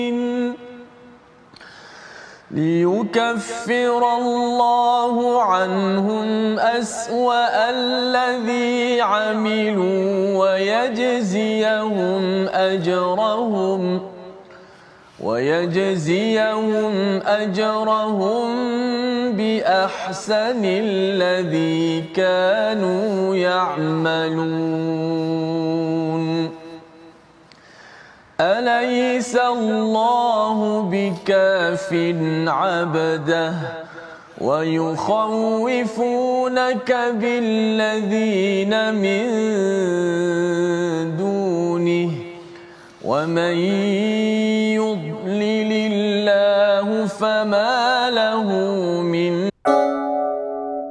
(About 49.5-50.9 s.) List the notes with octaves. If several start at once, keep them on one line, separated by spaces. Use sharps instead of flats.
C#4 G#4 D5 E5 F#5